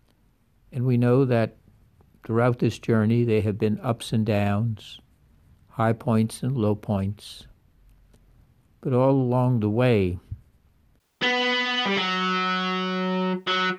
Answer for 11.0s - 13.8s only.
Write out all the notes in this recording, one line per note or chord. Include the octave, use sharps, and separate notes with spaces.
B3
G3
F#3
F#3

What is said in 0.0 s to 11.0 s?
And we know that throughout this journey there have been ups and downs, high points and low points. But all along the way,